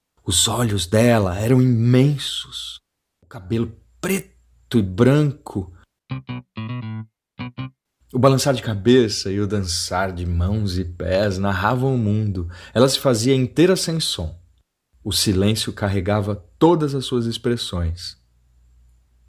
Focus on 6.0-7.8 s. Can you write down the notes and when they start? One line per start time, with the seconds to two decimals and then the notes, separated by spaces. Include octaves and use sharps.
6.11 C2 C3
6.29 B1 B2
6.57 A2
6.69 B2
6.82 A2
7.39 B1 B2
7.58 C2 C3